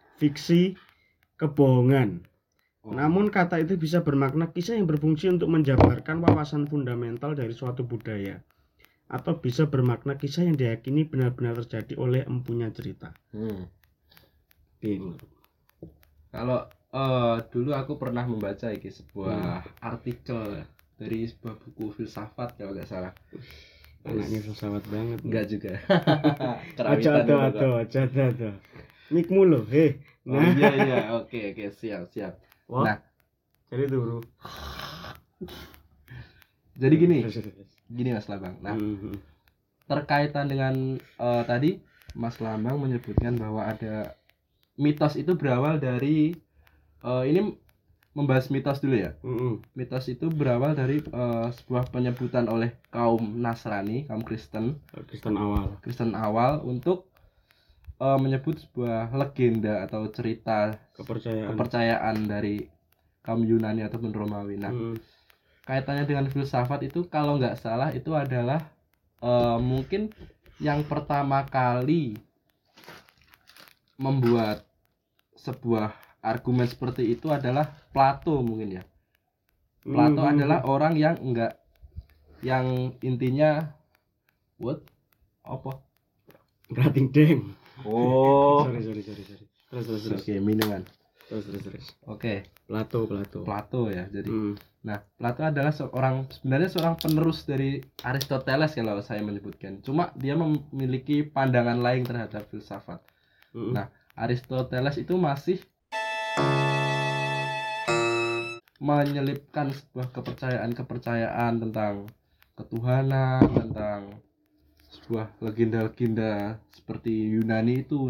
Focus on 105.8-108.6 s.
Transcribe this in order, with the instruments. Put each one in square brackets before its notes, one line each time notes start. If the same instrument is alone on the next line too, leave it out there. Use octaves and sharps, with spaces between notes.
[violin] E5 A5
[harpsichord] C#2
[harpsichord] A#2 [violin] E6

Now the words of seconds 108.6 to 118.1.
menyelipkan sebuah kepercayaan-kepercayaan tentang ketuhanan, tentang sebuah legenda-legenda seperti Yunani itu.